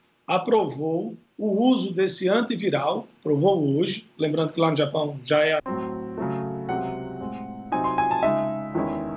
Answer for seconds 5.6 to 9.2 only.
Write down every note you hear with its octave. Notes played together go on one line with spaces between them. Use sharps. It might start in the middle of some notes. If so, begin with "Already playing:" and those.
A2 F#3 C4
C#3 F#3 A3
C#2 C3 F#3 C4 F#5
A2 G#3 C4
C3 F#3 C4 D#4 G#5
C6
G#5
A5
C#3 G#3 D#4 E5
E2 D#3 G#3 C#4 E4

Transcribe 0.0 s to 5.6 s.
aprovou o uso desse antiviral, aprovou hoje, lembrando que lá no Japão já é à